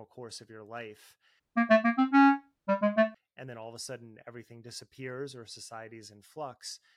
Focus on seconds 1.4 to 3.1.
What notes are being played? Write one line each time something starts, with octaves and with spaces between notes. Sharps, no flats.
A#3
A3
A#3
C4
C#4
G3
G#3
A3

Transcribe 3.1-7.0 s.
and then all of a sudden everything disappears or society is in flux